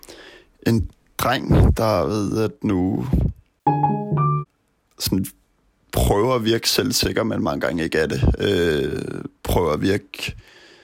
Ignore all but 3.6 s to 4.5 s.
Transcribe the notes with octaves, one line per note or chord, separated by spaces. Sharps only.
D3 G#5
G#5
G#3
D2
D6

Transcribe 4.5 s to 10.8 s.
sådan prøver at virke selvsikker, men mange gange ikke er det. Øh, prøver at virke